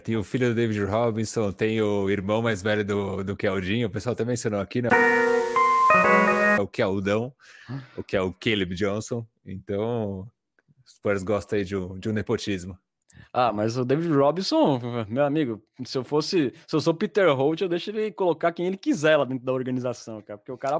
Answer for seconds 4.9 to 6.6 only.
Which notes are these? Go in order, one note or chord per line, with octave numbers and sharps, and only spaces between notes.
B3 F#4 A#4
C6
F#3 D#5
F#3 G#3 F#4 B4 C#5
G#3 D#5